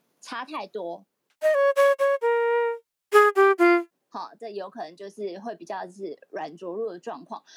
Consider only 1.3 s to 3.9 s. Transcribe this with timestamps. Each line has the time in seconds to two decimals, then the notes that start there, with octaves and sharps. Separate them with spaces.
1.43 D#5
1.54 C#5
1.76 C#5
1.99 C#5
2.22 A#4
3.13 G#4
3.36 G4
3.59 F4